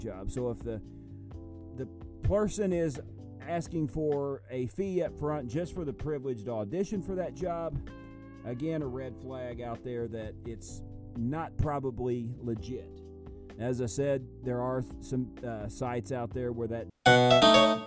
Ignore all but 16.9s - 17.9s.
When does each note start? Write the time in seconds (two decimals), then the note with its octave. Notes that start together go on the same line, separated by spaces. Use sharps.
17.06 B2 F#5
17.31 E5
17.42 A3 D#4
17.54 C#5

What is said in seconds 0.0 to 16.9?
job. So if the the person is asking for a fee up front just for the privilege to audition for that job, Again, a red flag out there that it's not probably legit. As I said, there are some uh, sites out there where that